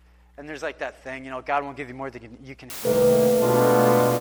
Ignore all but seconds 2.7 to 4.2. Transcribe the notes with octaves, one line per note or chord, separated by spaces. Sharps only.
C2 C3 D#3 A3 A#3 B4
B2 G#3 D4 F4